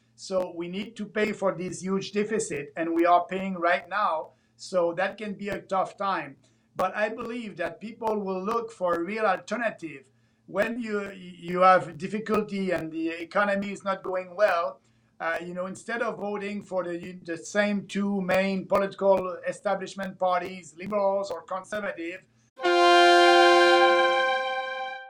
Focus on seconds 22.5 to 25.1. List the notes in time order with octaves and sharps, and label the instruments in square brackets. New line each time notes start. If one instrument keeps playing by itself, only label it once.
[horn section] F4 [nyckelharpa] C5 [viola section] G5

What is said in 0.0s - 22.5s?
So we need to pay for this huge deficit, and we are paying right now. So that can be a tough time. But I believe that people will look for a real alternative when you you have difficulty and the economy is not going well uh, you know, instead of voting for the, the same two main political establishment parties, liberals or conservative,